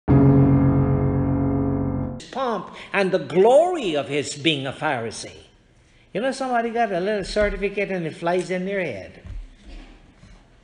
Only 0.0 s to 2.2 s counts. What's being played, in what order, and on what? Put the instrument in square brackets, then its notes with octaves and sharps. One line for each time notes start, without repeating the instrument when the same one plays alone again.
[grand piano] F#1 C2 C#3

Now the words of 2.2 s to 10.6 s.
pomp and the glory of his being a Pharisee. You know, somebody got a little certificate and it flies in their head.